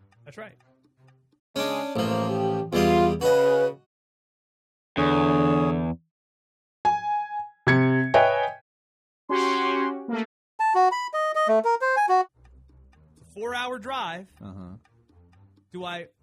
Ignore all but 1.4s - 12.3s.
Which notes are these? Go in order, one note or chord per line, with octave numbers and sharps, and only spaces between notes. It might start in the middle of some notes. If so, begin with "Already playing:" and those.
C#3 G#3 C#4 D4
A1 F3 A#3 C5
G4
E2 G3 F4 D#5
C#3 F#4 B4 D#5
E2 D3 G#4 C#5
G#5
C3 G#6 C#7
B4 C#5 D#5 E5 G5 G#5
C#4 F#4 G4 C6
A3 A#3
A5
F#4
B5
D#5
D#5
A3
A#4
C5
G#5
F#4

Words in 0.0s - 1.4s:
That's right.